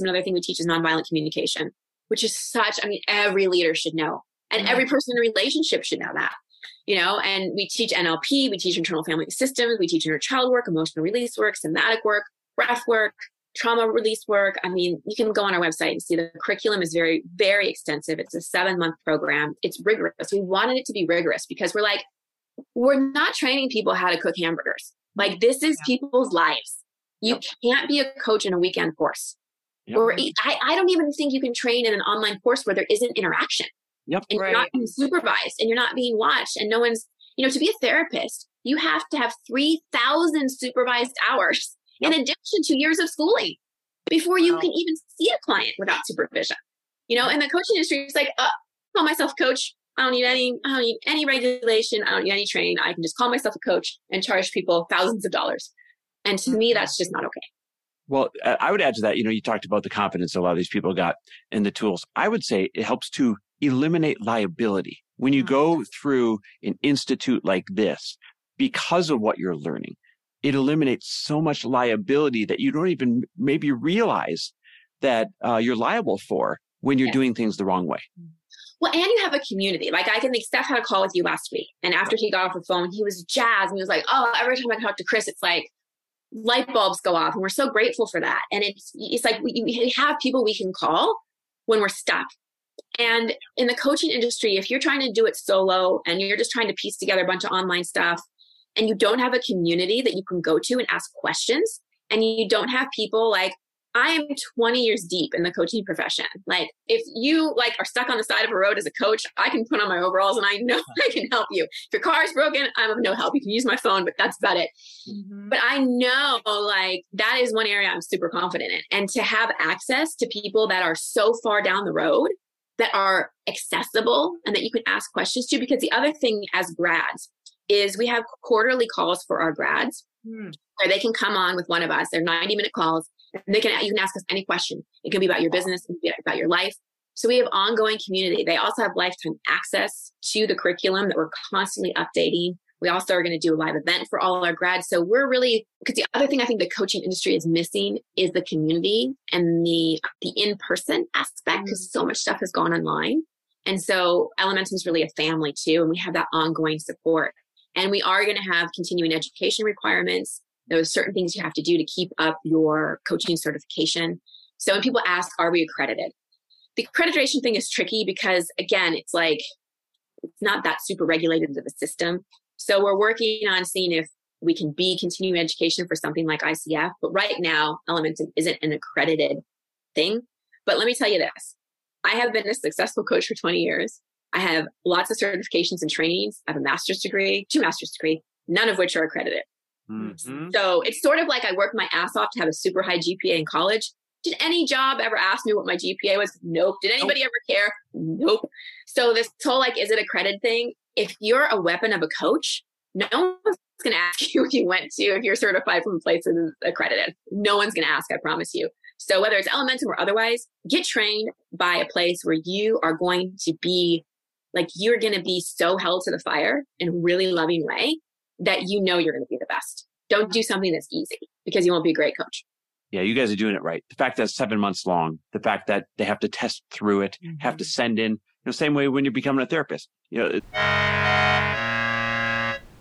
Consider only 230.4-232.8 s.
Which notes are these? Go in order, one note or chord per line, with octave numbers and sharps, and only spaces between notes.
F#2 C#3 G#3 D#5 F#5
D#5 F#5
A#2 A#3 C#5 E5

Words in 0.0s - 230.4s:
Another thing we teach is nonviolent communication, which is such, I mean, every leader should know. And mm-hmm. every person in a relationship should know that, you know, and we teach NLP, we teach internal family systems, we teach inner child work, emotional release work, somatic work, breath work, trauma release work. I mean, you can go on our website and see the curriculum is very, very extensive. It's a seven month program. It's rigorous. We wanted it to be rigorous because we're like, we're not training people how to cook hamburgers. Like this is people's lives. You can't be a coach in a weekend course. Yep. Or I, I don't even think you can train in an online course where there isn't interaction. Yep. And right. you're not being supervised and you're not being watched and no one's, you know, to be a therapist, you have to have 3,000 supervised hours yep. in addition to years of schooling before you wow. can even see a client without supervision. You know, in the coaching industry it's like, uh, call myself coach. I don't need any, I don't need any regulation. I don't need any training. I can just call myself a coach and charge people thousands of dollars. And to me, that's just not okay. Well, I would add to that, you know, you talked about the confidence a lot of these people got in the tools. I would say it helps to eliminate liability. When you go mm-hmm. through an institute like this, because of what you're learning, it eliminates so much liability that you don't even maybe realize that uh, you're liable for when you're yeah. doing things the wrong way. Mm-hmm. Well, and you have a community. Like I can think Steph had a call with you last week. And after he got off the phone, he was jazzed and he was like, Oh, every time I talk to Chris, it's like light bulbs go off. And we're so grateful for that. And it's it's like we, we have people we can call when we're stuck. And in the coaching industry, if you're trying to do it solo and you're just trying to piece together a bunch of online stuff and you don't have a community that you can go to and ask questions, and you don't have people like I am 20 years deep in the coaching profession. Like if you like are stuck on the side of a road as a coach, I can put on my overalls and I know I can help you. If your car is broken, I'm of no help. You can use my phone, but that's about it. Mm-hmm. But I know like that is one area I'm super confident in. And to have access to people that are so far down the road that are accessible and that you can ask questions to because the other thing as grads is we have quarterly calls for our grads mm. where they can come on with one of us. They're 90 minute calls and they can, you can ask us any question. It can be about your business, it can be about your life. So we have ongoing community. They also have lifetime access to the curriculum that we're constantly updating. We also are going to do a live event for all our grads. So we're really, because the other thing I think the coaching industry is missing is the community and the, the in-person aspect because so much stuff has gone online. And so Elementum is really a family too. And we have that ongoing support. And we are going to have continuing education requirements. There's certain things you have to do to keep up your coaching certification. So when people ask, are we accredited? The accreditation thing is tricky because again, it's like, it's not that super regulated into the system. So we're working on seeing if we can be continuing education for something like ICF. But right now, Elementum isn't an accredited thing. But let me tell you this. I have been a successful coach for 20 years. I have lots of certifications and trainings. I have a master's degree, two master's degree, none of which are accredited. Mm-hmm. So it's sort of like I worked my ass off to have a super high GPA in college. Did any job ever ask me what my GPA was? Nope. Did anybody nope. ever care? Nope. So this whole like, is it accredited thing? If you're a weapon of a coach, no one's going to ask you if you went to, if you're certified from a place that is accredited. No one's going to ask, I promise you. So whether it's Elementum or otherwise, get trained by a place where you are going to be like, you're going to be so held to the fire in a really loving way that you know you're going to be the best. Don't do something that's easy because you won't be a great coach. Yeah, you guys are doing it right. The fact that it's seven months long, the fact that they have to test through it, mm-hmm. have to send in, you know, same way when you're becoming a therapist, you know,